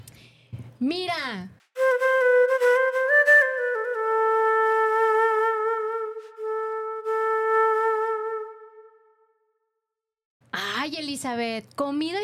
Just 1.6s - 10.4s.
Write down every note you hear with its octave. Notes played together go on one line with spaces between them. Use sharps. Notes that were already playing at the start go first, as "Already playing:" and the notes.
C5
B4
C5
B4
C5
B4
C5
C5
D5
D5
C5
B4
A4
B4
A4
A4
A4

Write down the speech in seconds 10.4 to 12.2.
ay Elizabeth, comida